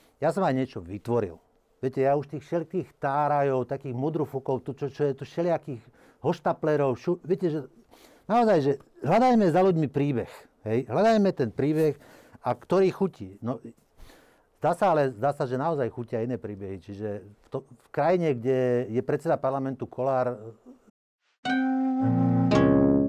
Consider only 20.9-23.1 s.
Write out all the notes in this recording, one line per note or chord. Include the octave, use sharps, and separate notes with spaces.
C4 F#5 G5
A#2 F3
C#2 G#3 C#4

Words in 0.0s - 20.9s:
ja som aj niečo vytvoril. Viete, ja už tých všelikých tárajov, takých mudrufukov, tu, čo, čo je tu všelijakých hoštaplerov, šu, viete, že naozaj, že hľadajme za ľuďmi príbeh. Hej? Hľadajme ten príbeh, a ktorý chutí. No, zdá sa, ale zdá sa, že naozaj chutia iné príbehy. Čiže v, to, v krajine, kde je predseda parlamentu Kolár,